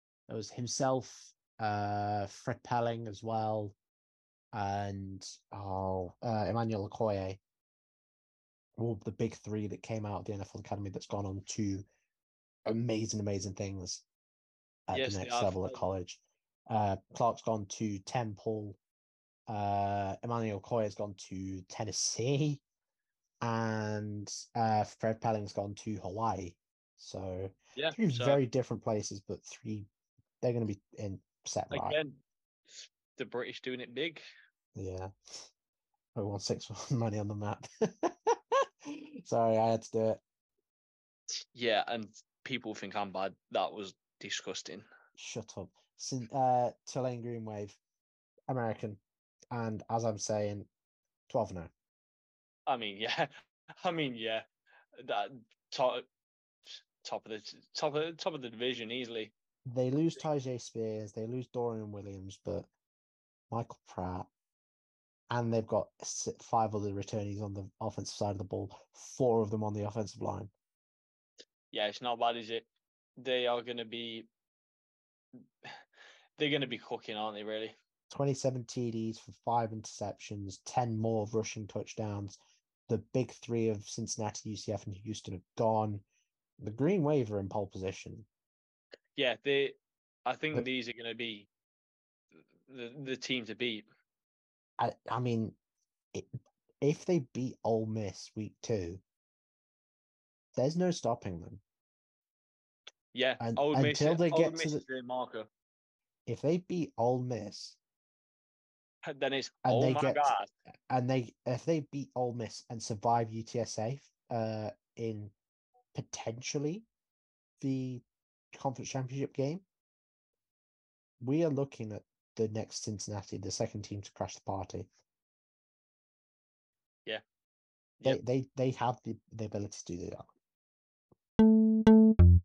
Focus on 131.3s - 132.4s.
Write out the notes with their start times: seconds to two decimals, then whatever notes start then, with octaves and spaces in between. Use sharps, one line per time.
131.39 A3
131.87 A3
132.19 F2